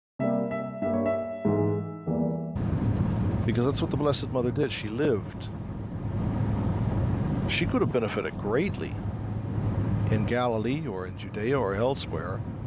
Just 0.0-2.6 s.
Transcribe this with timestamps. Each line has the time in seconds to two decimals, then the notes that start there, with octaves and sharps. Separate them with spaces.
0.19 C3 G3 A#3 E5
0.51 E5
0.82 G2 G3 A#3 E5
0.94 C#5
1.06 E5
1.45 G#2 E3 G#3
2.06 E2 E3 G3 A#3